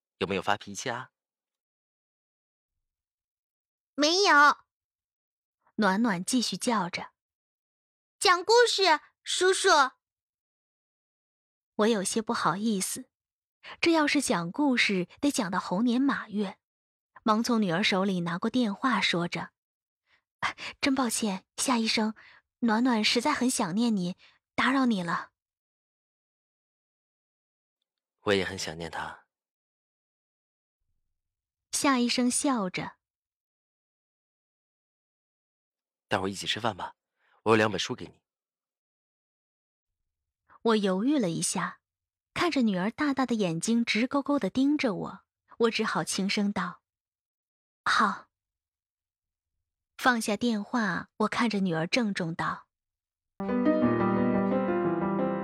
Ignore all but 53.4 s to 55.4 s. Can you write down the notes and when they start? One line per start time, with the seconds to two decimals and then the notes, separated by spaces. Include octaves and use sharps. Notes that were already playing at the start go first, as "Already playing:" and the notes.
Already playing: G3
53.49 B3
53.65 D#4
53.82 A#2
54.00 G3
54.16 B3
54.34 G3
54.51 C4
54.68 F4
54.85 E3
55.01 G3
55.19 C4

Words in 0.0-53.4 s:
有没有发脾气啊？没有。暖暖继续叫着：“讲故事。”叔叔，我有些不好意思。这要是讲故事，得讲到猴年马月。忙从女儿手里拿过电话，说着：“真抱歉，夏医生，暖暖实在很想念你，打扰你了。”我也很想念他。夏医生笑着：“待会儿一起吃饭吧，我有两本书给你。”我犹豫了一下，看着女儿大大的眼睛直勾勾的盯着我，我只好轻声道：“好。”放下电话，我看着女儿郑重道